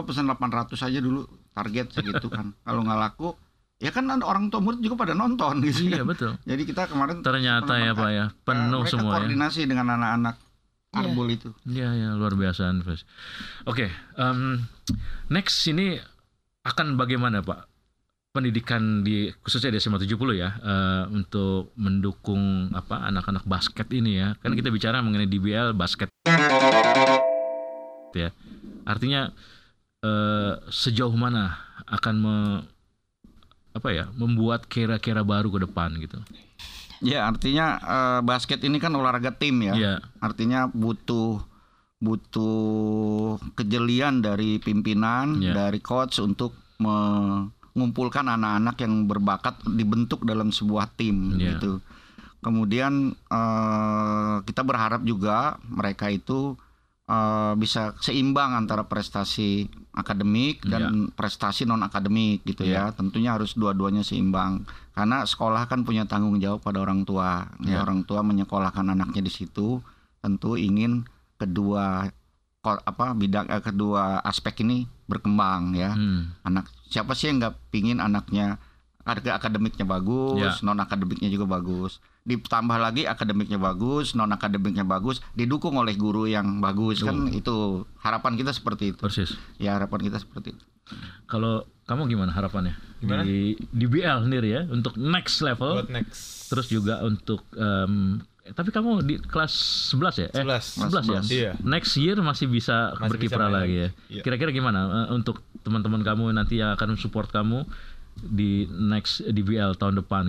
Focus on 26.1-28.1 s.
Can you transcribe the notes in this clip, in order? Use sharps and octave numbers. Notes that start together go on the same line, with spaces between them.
E3
D3
C3
C3
A2
A#2
C3
C3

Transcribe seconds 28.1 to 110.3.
ya. Artinya eh, sejauh mana akan me, apa ya membuat kera-kera baru ke depan gitu. Ya artinya eh, basket ini kan olahraga tim ya. Iya. Artinya butuh butuh kejelian dari pimpinan, Iya. dari coach untuk mengumpulkan anak-anak yang berbakat dibentuk dalam sebuah tim Iya. gitu. Kemudian eh, kita berharap juga mereka itu eh, bisa seimbang antara prestasi akademik dan prestasi non akademik gitu Iya. ya. Tentunya harus dua-duanya seimbang karena sekolah kan punya tanggung jawab pada orang tua. Iya. Ya, orang tua menyekolahkan anaknya di situ tentu ingin kedua apa bidang eh, kedua aspek ini berkembang ya. Hmm. Anak siapa sih yang nggak pingin anaknya ada akademiknya bagus, Ya. non akademiknya juga bagus. Ditambah lagi akademiknya bagus, non akademiknya bagus, didukung oleh guru yang bagus kan itu harapan kita seperti itu. Persis. Ya harapan kita seperti itu. Kalau kamu gimana harapannya Gimana? di DBL sendiri ya untuk next level? Buat next. Terus juga untuk em, eh, tapi kamu di kelas 11 ya? Eh, 11. 11 ya? Iya. Next year masih bisa Masih berkiprah bisa lagi ya. Iya. Kira-kira gimana eh, untuk teman-teman kamu nanti yang akan support kamu di next DBL tahun depan